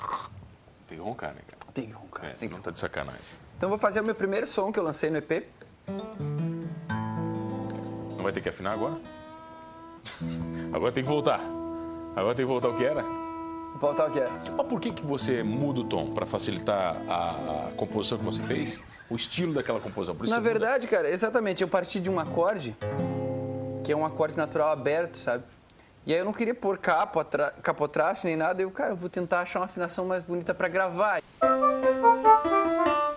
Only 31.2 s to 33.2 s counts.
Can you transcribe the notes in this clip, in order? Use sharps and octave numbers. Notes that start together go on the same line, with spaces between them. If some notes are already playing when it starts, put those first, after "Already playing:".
C4 E5
D5
C4 C5
A#4
D4 A4
E4
G4
E4
F4
D4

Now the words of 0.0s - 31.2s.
Tem que roncar, né, cara? Tem que roncar. É, tem você que não tá de sacanagem. Então vou fazer o meu primeiro som que eu lancei no EP. Não vai ter que afinar agora? Agora tem que voltar. Agora tem que voltar o que era. Voltar ao que é. Mas por que, que você muda o tom? Pra facilitar a, a composição que você fez? O estilo daquela composição? Na verdade, cara, exatamente, eu parti de um acorde, que é um acorde natural aberto, sabe? E aí eu não queria pôr capo, capotraste nem nada, eu, cara, eu vou tentar achar uma afinação mais bonita pra gravar.